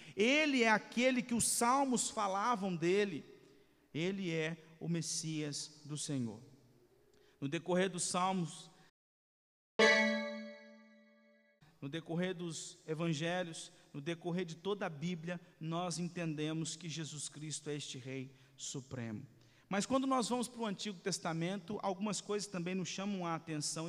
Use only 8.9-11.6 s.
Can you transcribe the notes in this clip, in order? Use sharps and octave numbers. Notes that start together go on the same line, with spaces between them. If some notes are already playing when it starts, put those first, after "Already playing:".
A3 D5 G#6 B6 C#7